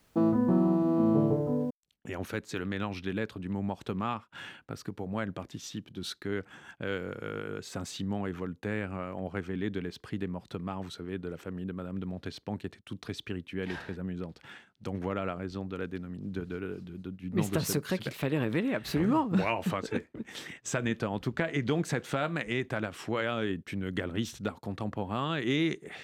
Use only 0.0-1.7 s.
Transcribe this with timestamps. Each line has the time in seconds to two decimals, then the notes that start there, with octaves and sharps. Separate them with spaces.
0.16 A2 E3
0.33 B3
0.48 E3 F#3
0.64 B3
0.81 B3
0.98 A2
1.14 D3
1.30 D3
1.46 B3